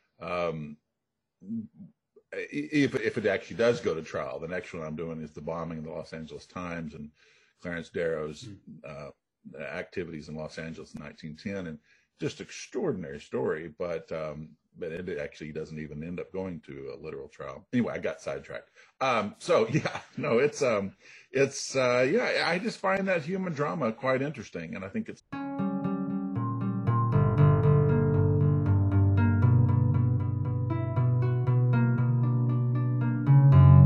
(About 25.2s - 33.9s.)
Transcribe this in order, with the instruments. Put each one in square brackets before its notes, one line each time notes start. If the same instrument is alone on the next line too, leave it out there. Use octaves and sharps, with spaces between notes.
[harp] C#4
G3
G3
G3
A#2
G3
A#2
G1
G1
G1
A#3
G2
G1
G2
G2
A#3
B2
B2
B2
B2
B2
E4
B2
F#4
B2
A#3
B2
D4
D4
D4
A#3
C#3
F#2